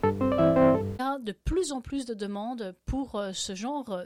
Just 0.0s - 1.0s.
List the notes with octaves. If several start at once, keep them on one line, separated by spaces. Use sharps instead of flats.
G2 A4
C4 C5
D5
E3 E4 E5
C4 C5
G2 A4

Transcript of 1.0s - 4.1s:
a de plus en plus de demandes pour ce genre